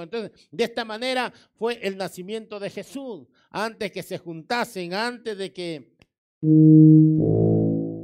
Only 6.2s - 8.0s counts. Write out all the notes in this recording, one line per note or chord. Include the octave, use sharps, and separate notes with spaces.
D#3
A1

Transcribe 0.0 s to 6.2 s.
Entonces, de esta manera fue el nacimiento de Jesús. Antes que se juntasen, antes de que,